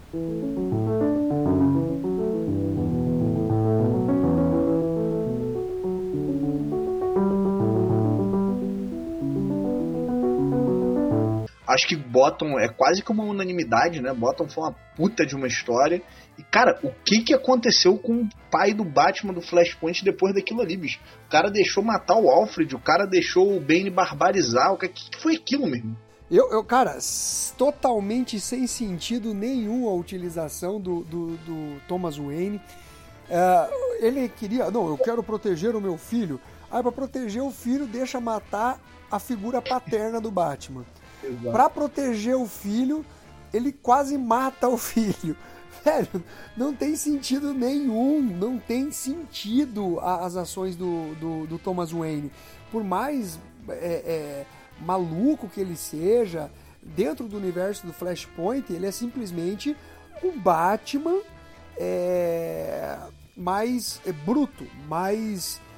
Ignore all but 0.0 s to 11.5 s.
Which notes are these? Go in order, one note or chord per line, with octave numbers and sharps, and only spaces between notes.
E3
A3
C#4
F#3
A2
A3
D4
D4
D3
F#2
C#3
E3
C#4
F#3
A3
E3
G2
E3
E2
B2
E2
A2
A2
A2
A3
B2
F#3
C#4
E2
C#4
E3
E3
E3
A3
A3
B2
A4
F#4
F#4
F#3
F#3
D3
C#4
D3
A3
F#4
F#4
F#4
G3
G3
G3
A2
F#3
A2
D4
G3
G3
B3
G3
B3
E4
E4
C#3
G3
D4
B3
E3
B3
B3
F#4
C#3
B3
F#3
B3
D4
A2
A3